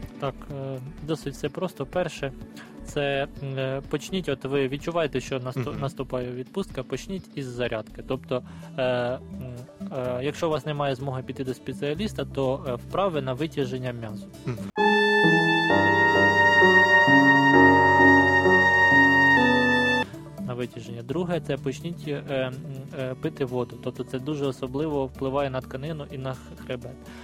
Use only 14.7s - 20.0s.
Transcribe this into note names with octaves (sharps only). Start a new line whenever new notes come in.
G#3 A5
E3
G2 A#5
G2
F#3
C#3
F#2 A#5
F#2
F#3
C#3
B3 A5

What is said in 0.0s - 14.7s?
Так, е, досить все просто. Перше, це е, почніть, от ви відчуваєте, що наступає відпустка, почніть із зарядки. Тобто, е, якщо у вас немає змоги піти до спеціаліста, то вправи на витяження м'язу.